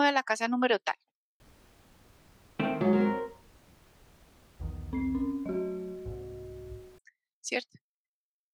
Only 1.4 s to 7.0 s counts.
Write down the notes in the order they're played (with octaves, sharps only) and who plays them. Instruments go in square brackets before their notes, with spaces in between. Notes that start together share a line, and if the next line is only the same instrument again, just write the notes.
[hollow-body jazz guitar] D#3 A3 C4
[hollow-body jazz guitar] G#2 [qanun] F#3
[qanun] C4 A#4
[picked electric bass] B1 E2 D#3
[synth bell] C4 C7
C#4
[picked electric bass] F#3 A3 [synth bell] F#4 D#5
[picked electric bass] C2 G#2